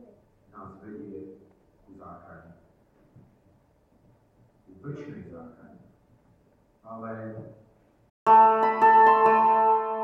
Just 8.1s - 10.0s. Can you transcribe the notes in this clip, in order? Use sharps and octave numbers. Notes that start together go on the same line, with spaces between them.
A3
B5
A4
C6
A3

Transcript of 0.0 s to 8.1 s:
nás vedie ku záchrane väčšnej záchrane. Ale